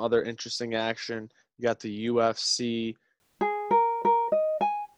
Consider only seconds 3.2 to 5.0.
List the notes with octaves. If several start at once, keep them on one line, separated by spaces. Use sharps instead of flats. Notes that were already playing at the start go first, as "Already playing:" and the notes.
G#4
A#4
A#4
D#5
G#5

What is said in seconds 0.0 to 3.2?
other interesting action you got the UFC